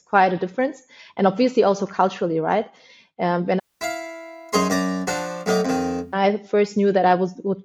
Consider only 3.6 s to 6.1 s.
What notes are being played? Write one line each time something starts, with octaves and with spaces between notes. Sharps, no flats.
E4 F5
F#2 D#4 G#4 C#5 C6
F#2 D5 A#5
F3 D4 F#4
A2 F#3 A#3 D#4
F2 D#3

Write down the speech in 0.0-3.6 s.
quite a difference and obviously also culturally right um, when